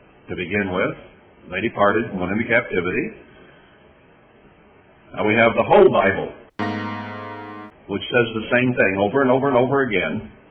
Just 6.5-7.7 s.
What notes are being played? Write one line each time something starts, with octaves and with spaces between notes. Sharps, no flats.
G#2 A3 B3 F5 A#5 A#6